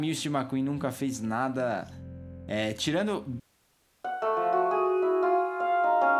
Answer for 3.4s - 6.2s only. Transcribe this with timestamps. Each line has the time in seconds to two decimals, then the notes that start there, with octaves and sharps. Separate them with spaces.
4.04 F#5
4.22 A3
4.37 F3
4.53 F#4
4.71 G#4
5.02 E4
5.23 F4
5.60 F5
5.84 D#4
6.01 C#4